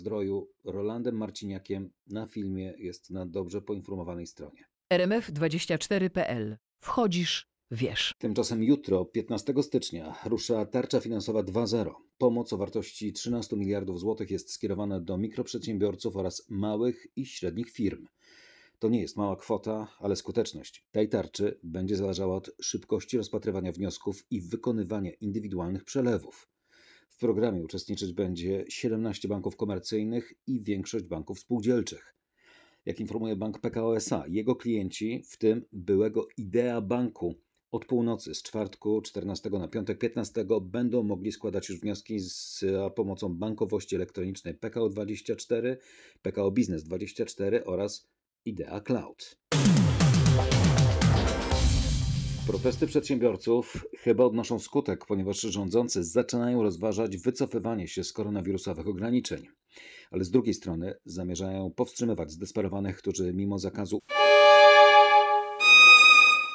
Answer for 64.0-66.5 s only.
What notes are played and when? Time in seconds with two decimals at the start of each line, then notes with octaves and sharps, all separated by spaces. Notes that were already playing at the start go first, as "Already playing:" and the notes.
64.13 G#4 D5
65.61 D#6